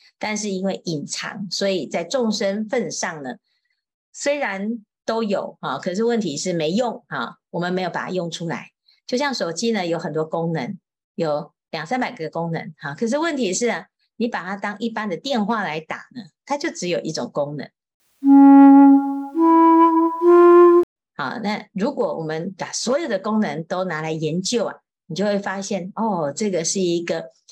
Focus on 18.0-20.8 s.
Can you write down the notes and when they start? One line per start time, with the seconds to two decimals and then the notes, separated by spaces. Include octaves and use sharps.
18.24 C#4
19.35 E4
20.22 F4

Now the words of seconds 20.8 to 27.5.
好，那如果我们把所有的功能都拿来研究啊，你就会发现，哦，这个是一个